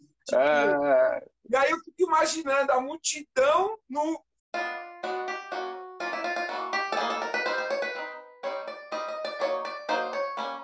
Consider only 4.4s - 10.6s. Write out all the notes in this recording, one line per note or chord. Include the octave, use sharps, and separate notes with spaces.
G#3 B3 D4 F4
G#3 B3 D4 F#4
G4
F3 A#3 C#4 F#4
F3 A#3 C#4 F4
E4
F4
F4
E3 G3 A#3 F#4
G4
A4
E3 G3 A#3 G#4
A4
A#4
B4
G3 C4 D#4 C5
C5
C#5
B4
G3 C4 D#4
G3 C4 D#4 C#5
D5
G3 C4 D#4 D#5
D#5
D5
F#3 A#3 D#4 C#5
D5
F#3 A#3 D#4 C5
C#5
G3 A#3 C#4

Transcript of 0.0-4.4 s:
Tipo, é... E aí eu fico imaginando a multidão no